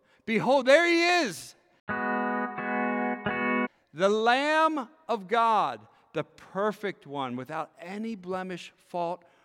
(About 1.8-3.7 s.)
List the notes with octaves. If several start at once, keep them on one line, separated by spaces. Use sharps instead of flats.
G#3 B3 F#4
G#3 B3 F#4
G#3 B3 F#4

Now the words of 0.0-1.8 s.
Behold, there he is,